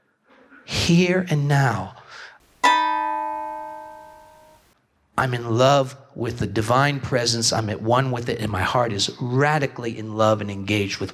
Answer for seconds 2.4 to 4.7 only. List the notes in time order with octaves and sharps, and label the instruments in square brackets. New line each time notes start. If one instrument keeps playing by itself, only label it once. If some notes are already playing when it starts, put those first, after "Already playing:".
[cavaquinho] D#4 A5 B5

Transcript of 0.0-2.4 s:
Here and now,